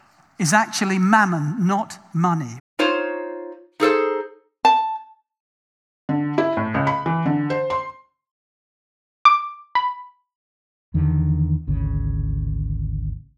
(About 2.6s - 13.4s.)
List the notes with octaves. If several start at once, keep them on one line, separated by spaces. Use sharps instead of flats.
D#4 F4 C5 C#5
D#4 G#4 A4 C5
A5
D3
E4
A2
C#2
B5
E3
D3
C5
C6
D6
B5
E2 D3 D#3
G#1 D2 C#3